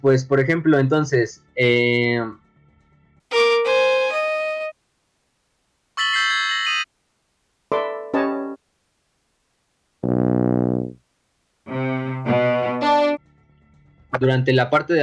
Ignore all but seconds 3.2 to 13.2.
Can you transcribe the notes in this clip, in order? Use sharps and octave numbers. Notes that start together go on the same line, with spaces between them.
A#4 D6
C5 G#5
D#5
C#6 E6 A6 B6 F#7 G7
E6 G6 B6 C7
G#6
A#6 F#7
D#6 D#7 F#7
A4 B4 D5 E5 C6 D6
C#4 G4 B4 C#5 D#5 A5
B1
C3
B2
D4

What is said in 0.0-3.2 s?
Pues, por ejemplo, entonces, eh,